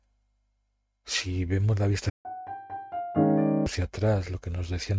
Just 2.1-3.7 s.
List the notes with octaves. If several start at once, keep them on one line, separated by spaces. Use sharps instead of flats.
F#5
G5
G5
F5
D#3 G#3 C#4 F5
D5